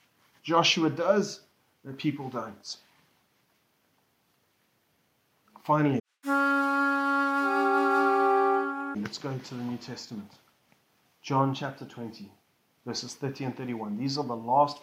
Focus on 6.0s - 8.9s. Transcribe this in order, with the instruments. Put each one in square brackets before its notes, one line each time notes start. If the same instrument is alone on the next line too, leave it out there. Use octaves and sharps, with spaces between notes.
[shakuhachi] C#4
[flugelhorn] G4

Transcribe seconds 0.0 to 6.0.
Joshua does, the people don't. Finally,